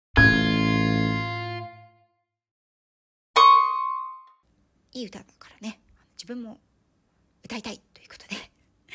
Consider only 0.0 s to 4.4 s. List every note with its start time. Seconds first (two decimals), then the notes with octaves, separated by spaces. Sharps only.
0.17 A1 A2 F4 G#6
3.36 C6 C#6 D#6